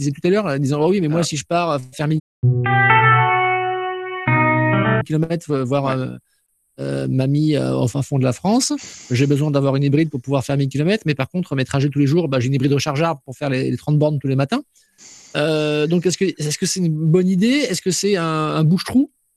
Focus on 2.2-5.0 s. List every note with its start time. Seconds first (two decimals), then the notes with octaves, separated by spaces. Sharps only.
2.43 B2
2.66 G4
2.90 A4
3.12 F#4
4.27 B2 D#4
4.73 G3
4.85 A3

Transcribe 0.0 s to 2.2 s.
disais tout à l'heure, en disant oh oui, mais moi, si je pars faire 1000